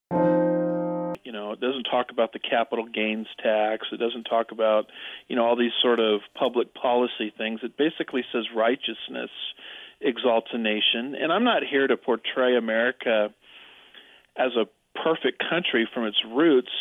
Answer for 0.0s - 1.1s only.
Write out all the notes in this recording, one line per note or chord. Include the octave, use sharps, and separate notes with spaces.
F3 C4 D#4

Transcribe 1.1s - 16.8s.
You know, it doesn't talk about the capital gains tax. It doesn't talk about, you know, all these sort of public policy things. It basically says righteousness exalts a nation. And I'm not here to portray America as a perfect country from its roots.